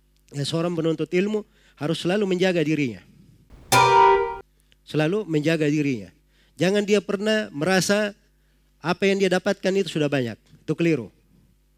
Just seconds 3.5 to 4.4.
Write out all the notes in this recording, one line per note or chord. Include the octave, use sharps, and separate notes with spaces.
G4 A#4 B4